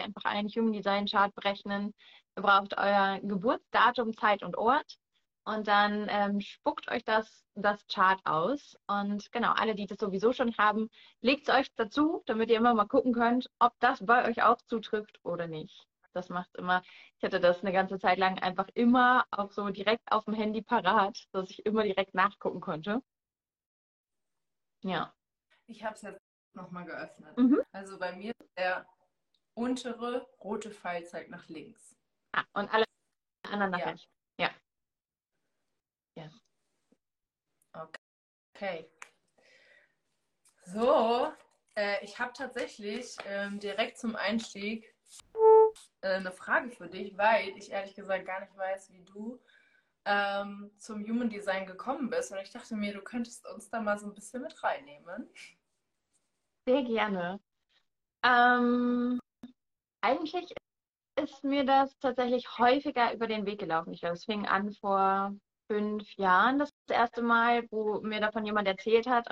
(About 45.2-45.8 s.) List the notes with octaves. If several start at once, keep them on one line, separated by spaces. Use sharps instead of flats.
A4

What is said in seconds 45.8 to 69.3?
äh, eine Frage für dich, weil ich ehrlich gesagt gar nicht weiß, wie du ähm, zum Human Design gekommen bist. Und ich dachte mir, du könntest uns da mal so ein bisschen mit reinnehmen. Sehr gerne. Ähm, eigentlich ist mir das tatsächlich häufiger über den Weg gelaufen. Ich glaube, es fing an vor fünf Jahren das erste Mal, wo mir davon jemand erzählt hat.